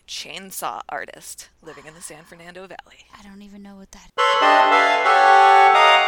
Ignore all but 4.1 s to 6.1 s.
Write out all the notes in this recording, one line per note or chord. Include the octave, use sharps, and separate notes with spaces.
A4 B4 C#5 B5 C6
D4 G4 D#5 E5 A5 C6
A4 B4 E5 F5 G#5
G4 A4 C#5 F#5 G#5
D#5 F5 F#5 A#5 D6 D#6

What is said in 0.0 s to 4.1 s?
chainsaw artist living in the San Fernando Valley. I don't even know what that